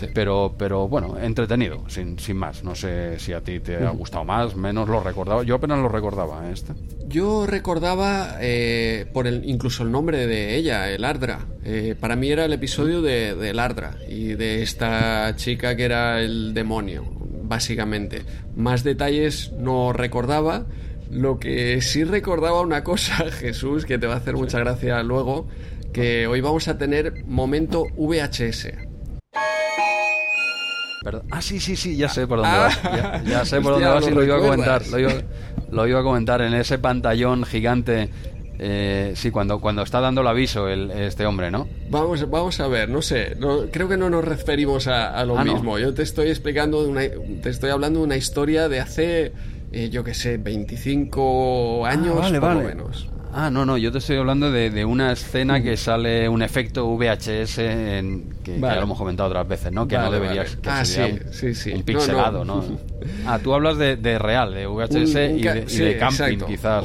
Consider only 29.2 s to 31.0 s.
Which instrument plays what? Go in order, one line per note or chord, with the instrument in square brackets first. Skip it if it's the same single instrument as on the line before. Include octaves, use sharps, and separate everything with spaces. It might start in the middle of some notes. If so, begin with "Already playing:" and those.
[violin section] D#5 C#7 [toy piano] A5 C#6 [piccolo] G#6
[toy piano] F4 G#5 B5 [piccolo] D#7
[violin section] F6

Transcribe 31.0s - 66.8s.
Ah, sí, sí, sí, ya sé por dónde vas. Ya, sé por dónde vas y lo iba a comentar. Lo iba, a comentar en ese pantallón gigante. Eh, sí, cuando, cuando está dando el aviso el, este hombre, ¿no? Vamos, vamos a ver, no sé, creo que no nos referimos a, lo ah, mismo. Yo te estoy explicando, una, te estoy hablando de una historia de hace, eh, yo qué sé, 25 años, ah, por lo menos. Ah, no, no, yo te estoy hablando de, una escena que sale un efecto VHS en, que, ya lo hemos comentado otras veces, ¿no? Que no deberías que ah, sí, sí, sí. un pixelado, ¿no? Ah, tú hablas de, real, de VHS y, de, camping, quizás.